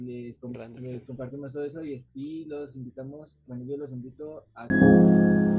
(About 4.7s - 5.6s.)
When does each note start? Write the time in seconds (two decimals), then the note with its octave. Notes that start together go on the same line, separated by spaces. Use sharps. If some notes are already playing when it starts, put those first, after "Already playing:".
Already playing: G#2 F3 C4 G#6
4.81 G#2 F3 C4